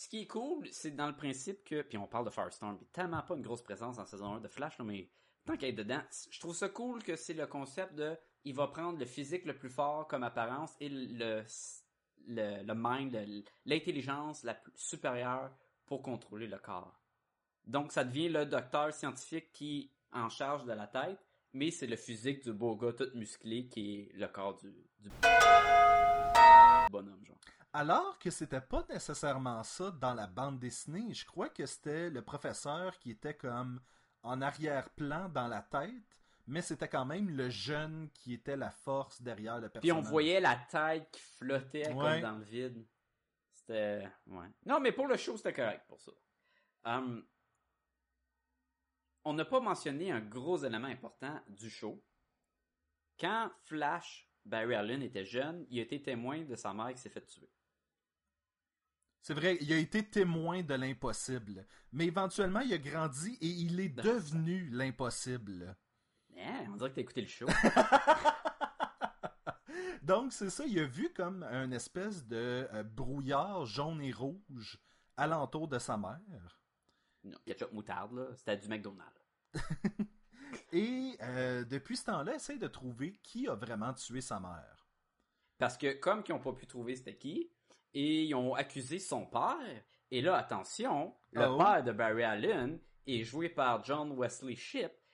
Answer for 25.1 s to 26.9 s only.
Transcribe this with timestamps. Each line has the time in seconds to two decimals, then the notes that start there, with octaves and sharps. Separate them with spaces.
25.23 B4 F5 F#5
25.40 G#4 F5
26.35 B3 E5 A#5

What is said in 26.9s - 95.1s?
bonhomme, genre. Alors que c'était pas nécessairement ça dans la bande dessinée. Je crois que c'était le professeur qui était comme en arrière-plan dans la tête, mais c'était quand même le jeune qui était la force derrière le Puis personnage. on voyait la tête qui flottait Ouais. comme dans le vide. C'était. Ouais. Non, mais pour le show, c'était correct pour ça. Hum, on n'a pas mentionné un gros élément important du show. Quand Flash, Barry Allen était jeune, il a été témoin de sa mère qui s'est fait tuer. C'est vrai, il a été témoin de l'impossible. Mais éventuellement, il a grandi et il est Ben, devenu l'impossible. Hein, on dirait que t'as écouté le show. Donc, c'est ça, il a vu comme un espèce de euh, brouillard jaune et rouge alentour de sa mère. non, ketchup moutarde, là, c'était du McDonald's. Et euh, depuis ce temps-là, essaye de trouver qui a vraiment tué sa mère. Parce que comme qu'ils n'ont pas pu trouver c'était qui, et ils ont accusé son père, et là, attention, le Oh. père de Barry Allen est joué par John Wesley Shipp,